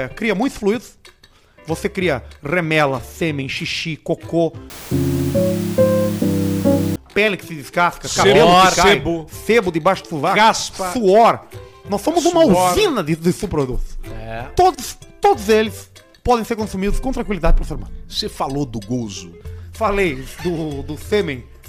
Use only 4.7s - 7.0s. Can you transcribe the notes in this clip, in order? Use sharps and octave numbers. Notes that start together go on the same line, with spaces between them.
F2 C#3 F3
G#2 F3 C#5
G#2 F3 C5
G2 E3
G2 E3 C#4